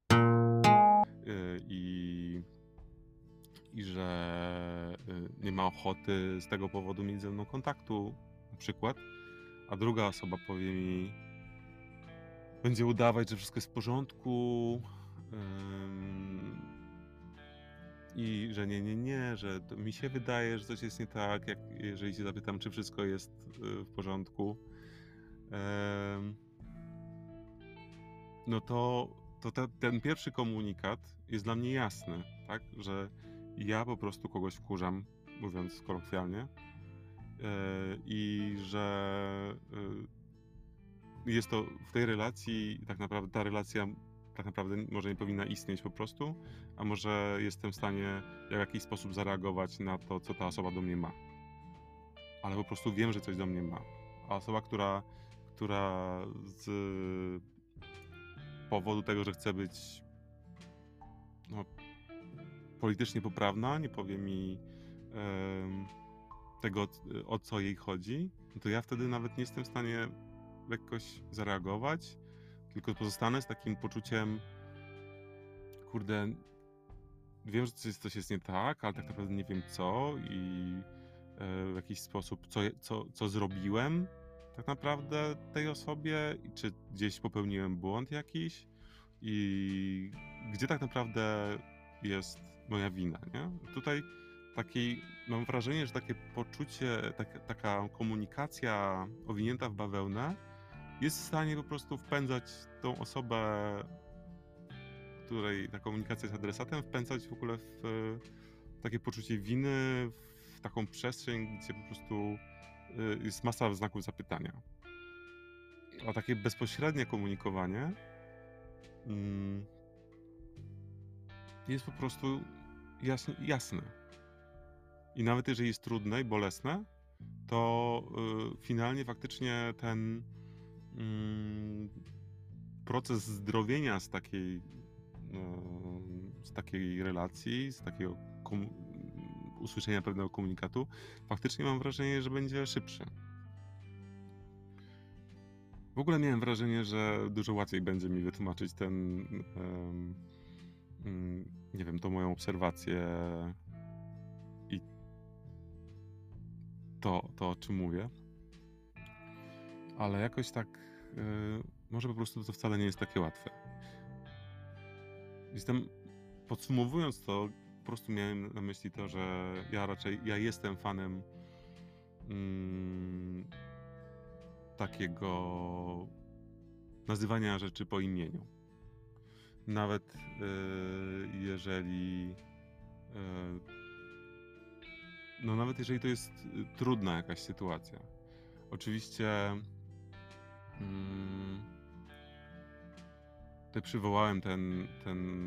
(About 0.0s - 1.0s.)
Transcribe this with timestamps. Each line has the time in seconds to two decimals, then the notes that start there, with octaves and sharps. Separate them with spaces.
0.10 A#2
0.64 G#3